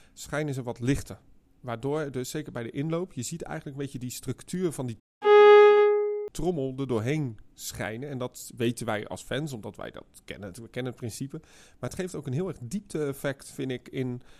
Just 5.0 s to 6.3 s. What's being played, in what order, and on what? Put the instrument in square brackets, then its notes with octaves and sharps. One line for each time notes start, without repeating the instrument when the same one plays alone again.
[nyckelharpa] G#4